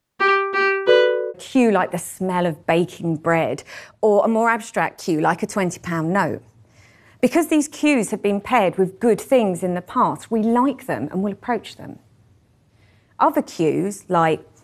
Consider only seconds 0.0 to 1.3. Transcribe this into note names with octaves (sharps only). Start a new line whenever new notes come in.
G4
G4
F#4 A4 B4 D5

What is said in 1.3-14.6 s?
cue like the smell of baking bread, or a more abstract cue like a £20 note. Because these cues have been paired with good things in the past, we like them and will approach them. Other cues, like